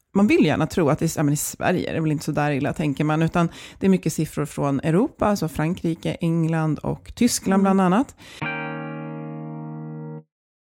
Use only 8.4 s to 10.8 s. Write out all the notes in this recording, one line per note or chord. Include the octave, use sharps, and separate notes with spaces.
D#3 A#3 C#4 G5